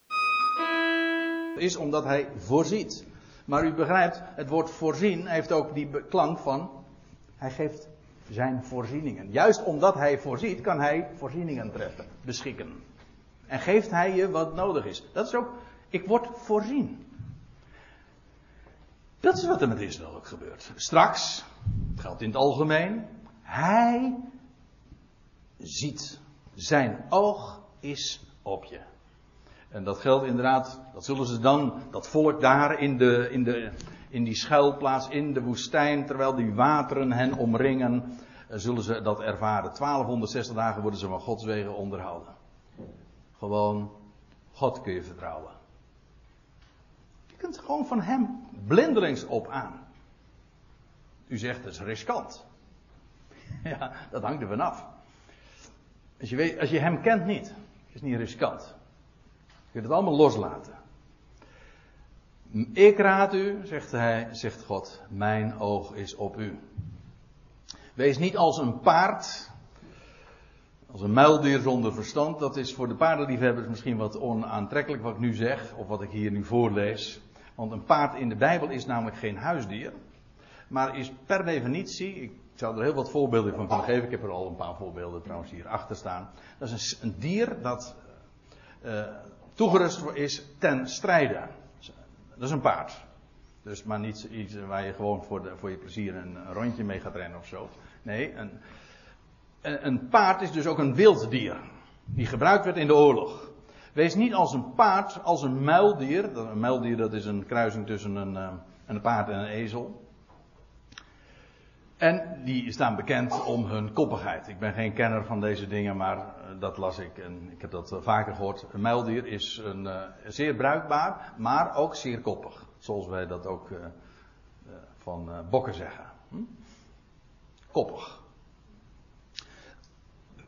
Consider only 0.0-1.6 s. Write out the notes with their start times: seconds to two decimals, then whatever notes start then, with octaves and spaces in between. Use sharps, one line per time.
0.11 D#6
0.57 E4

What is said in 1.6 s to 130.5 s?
is omdat hij voorziet. Maar u begrijpt, het woord voorzien heeft ook die klank van. Hij geeft zijn voorzieningen. Juist omdat hij voorziet, kan hij voorzieningen treffen, beschikken. En geeft hij je wat nodig is. Dat is ook, ik word voorzien. Dat is wat er met Israël ook gebeurt. Straks, het geldt in het algemeen, hij ziet. Zijn oog is op je. En dat geldt inderdaad, dat zullen ze dan, dat volk daar in, de, in, de, in die schuilplaats in de woestijn, terwijl die wateren hen omringen, eh, zullen ze dat ervaren. 1260 dagen worden ze van Gods wegen onderhouden. Gewoon, God kun je vertrouwen. Je kunt gewoon van Hem blindelings op aan. U zegt het is riskant. Ja, dat hangt er vanaf. Als je, weet, als je Hem kent niet, is niet riskant. Je kunt het allemaal loslaten. Ik raad u, zegt, hij, zegt God, mijn oog is op u. Wees niet als een paard, als een muildier zonder verstand. Dat is voor de paardenliefhebbers misschien wat onaantrekkelijk wat ik nu zeg, of wat ik hier nu voorlees. Want een paard in de Bijbel is namelijk geen huisdier, maar is per definitie, ik zou er heel wat voorbeelden van geven. Ik heb er al een paar voorbeelden trouwens hier achter staan. Dat is een, dier dat uh, toegerust is ten strijde. Dat is een paard. Dus maar niet iets waar je gewoon voor, voor je plezier een, rondje mee gaat rennen of zo. Nee, een, een paard is dus ook een wild dier. Die gebruikt werd in de oorlog. Wees niet als een paard, als een muildier. Een muildier dat is een kruising tussen een, eh, een paard en een ezel. En die staan bekend om hun koppigheid. Ik ben geen kenner van deze dingen, maar eh, dat las ik en ik heb dat eh, vaker gehoord. Een muildier is een, zeer bruikbaar, maar ook zeer koppig. Zoals wij dat ook van bokken zeggen. Hm? Koppig.